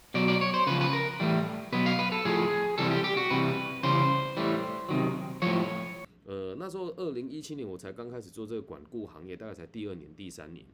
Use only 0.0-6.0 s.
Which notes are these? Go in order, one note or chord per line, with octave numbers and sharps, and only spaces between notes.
B2 F#3 D5
D5
C#5
C5
C#3 F3 B4
B4
A#4
A2 E3 G3
B2 F#3 B4
F5
B4
A4
A2 F3 G#4
C3 E3 G3 A4
G4
G4
F#4
C3 E3 G3 B4
C#3 E3 G3 C5
A2 E3 G3
C3 D#3 F#3
A2 F3 C#5